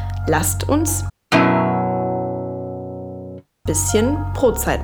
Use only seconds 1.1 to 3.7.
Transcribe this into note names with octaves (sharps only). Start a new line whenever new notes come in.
F#2 B2 F#3 C#4 E4